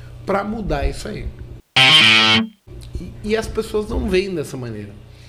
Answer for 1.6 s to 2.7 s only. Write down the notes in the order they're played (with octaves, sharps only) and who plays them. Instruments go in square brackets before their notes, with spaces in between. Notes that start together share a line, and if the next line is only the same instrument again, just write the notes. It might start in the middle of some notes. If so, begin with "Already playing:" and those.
[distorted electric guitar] C3
D#3
A2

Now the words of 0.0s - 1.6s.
para mudar isso aí.